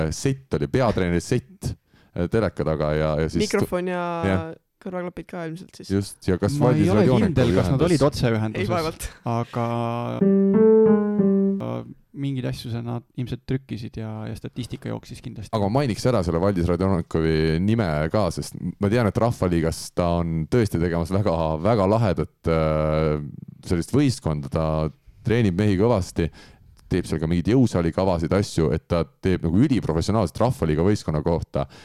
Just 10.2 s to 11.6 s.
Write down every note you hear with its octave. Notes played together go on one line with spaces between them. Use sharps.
G3
A3
G#3
G3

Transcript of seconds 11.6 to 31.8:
mingeid asju seal nad ilmselt trükkisid ja, ja statistika jooksis kindlasti. aga ma mainiks ära selle Valdis Radionikovi nime ka, sest ma tean, et Rahvaliigas ta on tõesti tegemas väga, väga lahedat äh, sellist võistkonda, ta treenib mehi kõvasti teeb seal ka mingeid jõusaali kavasid, asju, et ta teeb nagu üliprofessionaalset rahvaliiga võistkonna kohta.